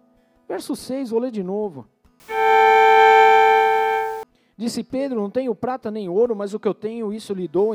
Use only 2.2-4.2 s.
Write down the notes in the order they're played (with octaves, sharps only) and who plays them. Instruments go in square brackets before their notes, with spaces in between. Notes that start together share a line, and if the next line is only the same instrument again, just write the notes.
[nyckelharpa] A4 G5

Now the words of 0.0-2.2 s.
Verso 6, vou ler de novo.